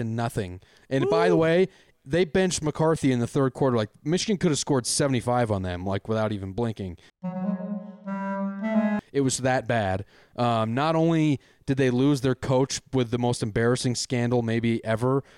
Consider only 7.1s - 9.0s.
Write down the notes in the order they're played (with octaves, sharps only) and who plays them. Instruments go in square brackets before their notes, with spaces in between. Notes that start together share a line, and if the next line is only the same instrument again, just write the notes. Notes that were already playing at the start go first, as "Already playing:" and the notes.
[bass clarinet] F#3
F#3
G#3
G3
A3
G#3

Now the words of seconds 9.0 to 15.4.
It was that bad. Um, not only did they lose their coach with the most embarrassing scandal maybe ever,